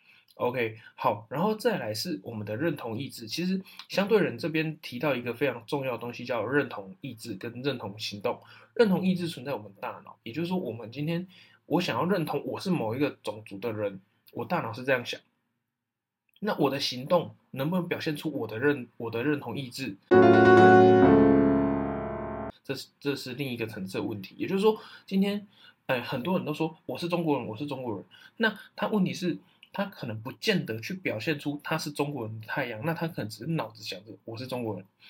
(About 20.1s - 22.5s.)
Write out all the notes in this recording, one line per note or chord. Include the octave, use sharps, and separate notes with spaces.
A2 F#3 C#4 F#4
F4
F#4
F#4
A2 F#3 C#4 F#4
C#2 C#3 F3 A3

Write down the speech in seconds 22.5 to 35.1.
这是这是另一个层次的问题。也就是说，今天，哎，很多人都说我是中国人，我是中国人。那他问题是，他可能不见得去表现出他是中国人的太阳。那他可能只是脑子想着我是中国人。